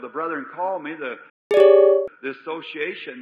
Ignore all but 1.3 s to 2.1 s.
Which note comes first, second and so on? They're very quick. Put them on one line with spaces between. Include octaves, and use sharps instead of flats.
G#4 D5 G4 C#5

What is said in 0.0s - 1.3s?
the brethren called me, the,